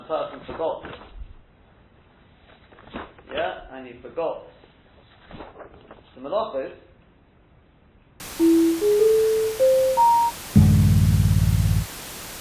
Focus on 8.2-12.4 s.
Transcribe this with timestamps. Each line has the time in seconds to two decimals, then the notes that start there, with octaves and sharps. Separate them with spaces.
8.39 E4
8.81 G#4
9.00 A4
9.60 C5
9.97 A#5
10.56 A1 F#2 D3 G#3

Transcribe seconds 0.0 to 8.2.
a person forgot, yeah, and he forgot the malachos,